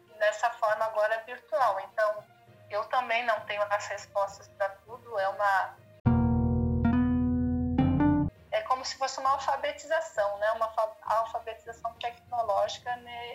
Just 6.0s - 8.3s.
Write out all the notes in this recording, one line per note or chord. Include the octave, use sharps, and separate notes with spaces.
F#1 E2 B2 A#3
A#3
B3
F#1 F2 D3 C4
D4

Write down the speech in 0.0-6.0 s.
nessa forma agora virtual. Então, eu também não tenho as respostas para tudo, é uma